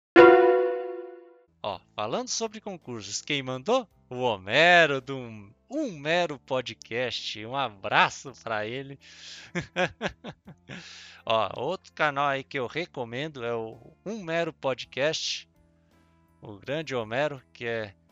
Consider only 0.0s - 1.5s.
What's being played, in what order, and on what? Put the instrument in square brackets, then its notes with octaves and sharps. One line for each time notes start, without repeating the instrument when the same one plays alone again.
[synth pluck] F4 F#4 B4 F5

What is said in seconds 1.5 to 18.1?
Ó, falando sobre concursos, quem mandou? O Homero do um, um mero podcast. Um abraço para ele. Ó, outro canal aí que eu recomendo é o Um Mero Podcast. O grande Homero, que é